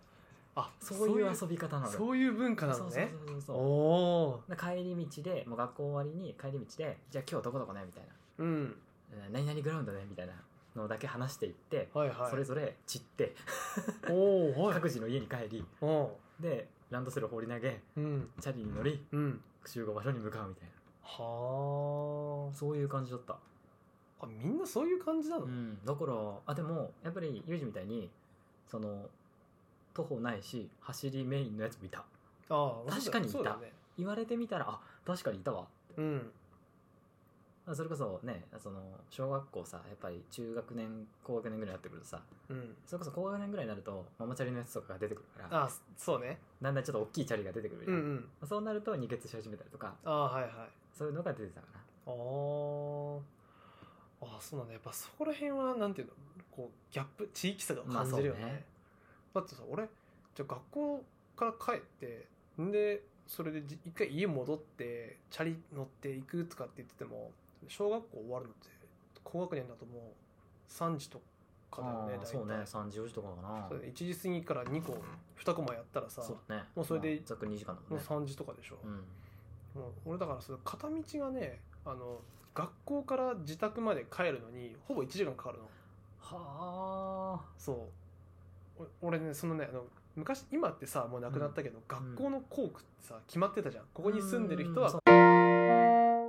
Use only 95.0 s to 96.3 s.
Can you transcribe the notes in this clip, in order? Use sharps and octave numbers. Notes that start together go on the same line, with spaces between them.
F3 F4 A#4 D5 B6
A#3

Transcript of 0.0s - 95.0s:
あそういう遊び方なの。よそういう文化なのね。そうそうそうそうおおで帰り道でもう学校終わりに帰り道でじゃあ今日どこどこねみたいな。うん。えー何々グラウンドねみたいなのだけ話していって、はいはい。それぞれ散っておおはい。各自の家に帰りおでランドセル放り投げうん。チャリに乗りうん。集合場所に向かうみたいなはそういう感じだった。ああみんなそういう感じなの、うんだからあでもやっぱりユージみたいにその徒歩ないし走りメインのやつもいた。ああ確かにいた。そうだよね。言われてみたらあ確かにいたわ。うん。それこそねその小学校さやっぱり中学年高学年ぐらいになってくるとさうん。それこそ高学年ぐらいになるとママチャリのやつとかが出てくるからああそうね。だんだんちょっと大きいチャリが出てくるじゃん、うんうん。そうなると二血し始めたりとかああはいはいそういうのが出てたかな。あー。あそうなんだ。やっぱそこら辺はなんていうのこうギャップ地域差が感じるよね,、まあね。だってさ俺じゃあ学校から帰ってんでそれでじ一回家戻ってチャリ乗って行くとかって言ってても小学校終わるのって 高学年だともう3時と かだよね大体そうね。3時4時とかかな。そう1時過ぎから2個 2コマやったらさそうね。もうそれでまあざっくり2時間だもんもうね3時とかでしょ、うん もう俺だからその片道がねあの 学校から自宅まで帰るのにほぼ1時間かかるの。はあ。そう。お俺ねそのねあの昔今ってさもうなくなったけど、学校の校区ってさ決まってたじゃん。ここに住んでる人はうん。